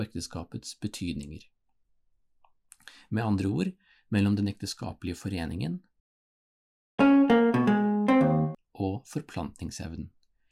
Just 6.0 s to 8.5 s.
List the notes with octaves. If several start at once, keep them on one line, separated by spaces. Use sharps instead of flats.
C#4
A#3
B2
G#3
C4
D#2